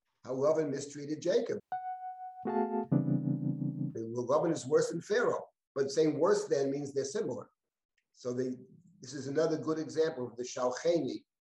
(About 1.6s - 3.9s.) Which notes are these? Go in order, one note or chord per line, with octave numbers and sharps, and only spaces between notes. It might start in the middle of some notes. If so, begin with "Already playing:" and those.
F#5
A3 B3 F#4 G#4 F5 A5
C#3 E3 G3 B3 C4 D4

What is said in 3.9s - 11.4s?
Lavan is worse than Pharaoh, but saying worse than means they're similar. So they, this is another good example of the Shalcheni,